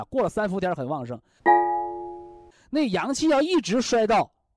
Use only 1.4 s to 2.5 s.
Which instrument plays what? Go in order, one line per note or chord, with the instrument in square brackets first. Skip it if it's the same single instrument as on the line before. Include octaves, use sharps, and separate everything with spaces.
[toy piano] F4 A4 D5 F5 G#5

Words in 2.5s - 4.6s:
那阳气要一直衰到